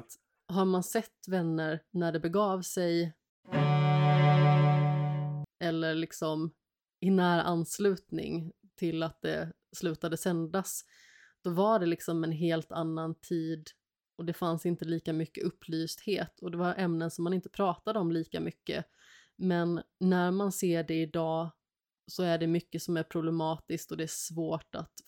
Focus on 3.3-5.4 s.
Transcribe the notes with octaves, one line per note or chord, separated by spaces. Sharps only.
D3 F#3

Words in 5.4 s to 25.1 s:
eller liksom i nära anslutning till att det slutade sändas, då var det liksom en helt annan tid och det fanns inte lika mycket upplysthet och det var ämnen som man inte pratade om lika mycket. Men när man ser det idag så är det mycket som är problematiskt och det är svårt att